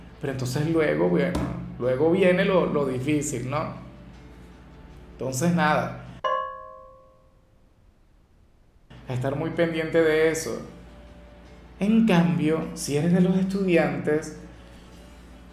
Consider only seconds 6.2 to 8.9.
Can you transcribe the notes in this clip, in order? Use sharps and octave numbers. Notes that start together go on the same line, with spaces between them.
C5 D5 D#5 C6 C#6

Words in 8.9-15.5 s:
a estar muy pendiente de eso. En cambio, si eres de los estudiantes,